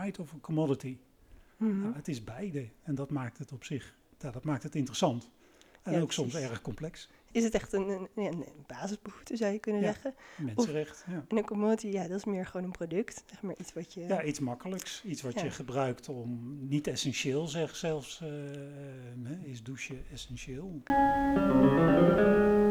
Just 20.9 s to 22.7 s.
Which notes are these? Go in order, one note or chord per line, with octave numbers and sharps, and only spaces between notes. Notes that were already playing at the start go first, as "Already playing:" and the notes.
Already playing: C#4
G3
C3
C#3
E3
G3
F3
G3
G#3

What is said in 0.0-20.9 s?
right of a commodity? Mm -hmm. nou, het is beide en dat maakt het op zich ja, dat maakt het interessant. En ja, ook precies. soms erg complex. Is het echt een, een, een basisbehoefte, zou je kunnen ja, zeggen? Mensenrecht, ja. En een commodity, ja, dat is meer gewoon een product. Zeg maar iets wat je... Ja, iets makkelijks. Iets wat je gebruikt om, niet essentieel zeg zelfs, uh, is douchen essentieel?